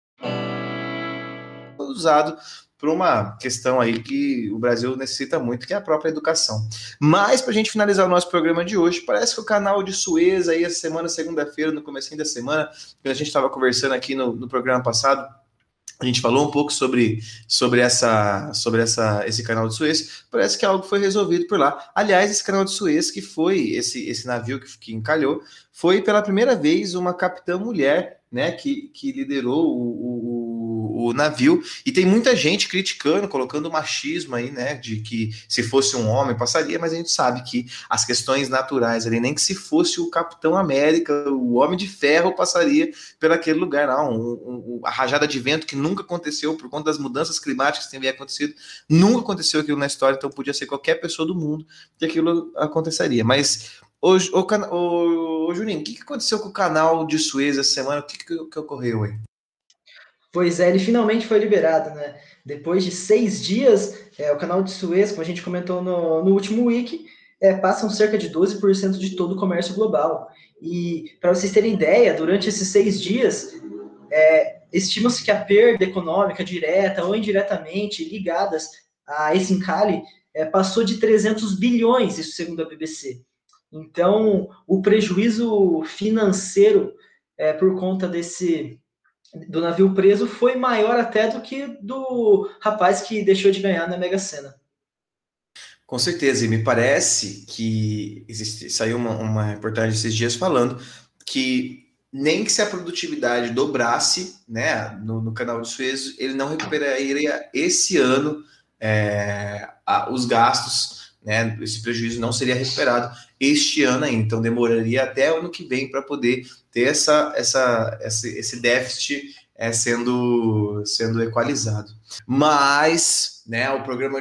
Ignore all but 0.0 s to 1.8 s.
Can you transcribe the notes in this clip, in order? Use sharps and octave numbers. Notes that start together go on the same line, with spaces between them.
B2 D3 G3 C#4 E4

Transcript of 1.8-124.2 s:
usado por uma questão aí que o Brasil necessita muito, que é a própria educação. Mas, para a gente finalizar o nosso programa de hoje, parece que o canal de Suez, aí, essa semana, segunda-feira, no começo da semana, que a gente estava conversando aqui no, no programa passado, a gente falou um pouco sobre, sobre, essa, sobre essa, esse canal de Suez. Parece que algo foi resolvido por lá. Aliás, esse canal de Suez, que foi esse, esse navio que, que encalhou, foi pela primeira vez uma capitã mulher né, que, que liderou o, o o navio, e tem muita gente criticando, colocando machismo aí, né, de que se fosse um homem passaria, mas a gente sabe que as questões naturais ali, nem que se fosse o Capitão América, o Homem de Ferro passaria por aquele lugar, não, um, um, a rajada de vento que nunca aconteceu por conta das mudanças climáticas que têm acontecido, nunca aconteceu aquilo na história, então podia ser qualquer pessoa do mundo que aquilo aconteceria, mas Ô, ô, ô, ô Juninho, o que, que aconteceu com o canal de Suez essa semana? O que, que, que ocorreu aí? Pois é, ele finalmente foi liberado, né? Depois de seis dias, é, o canal de Suez, como a gente comentou no, no último week, é, passam cerca de 12% de todo o comércio global. E, para vocês terem ideia, durante esses seis dias, é, estima-se que a perda econômica direta ou indiretamente ligadas a esse encalhe é, passou de 300 bilhões, isso segundo a BBC. Então, o prejuízo financeiro é, por conta desse do navio preso foi maior até do que do rapaz que deixou de ganhar na Mega Sena. Com certeza, e me parece que existe, saiu uma, uma reportagem esses dias falando que nem que se a produtividade dobrasse né, no, no canal de Suez, ele não recuperaria esse ano é, a, os gastos, né, esse prejuízo não seria recuperado este ano ainda, então demoraria até o ano que vem para poder ter essa, essa, esse, esse déficit é, sendo, sendo equalizado. Mas, né, o programa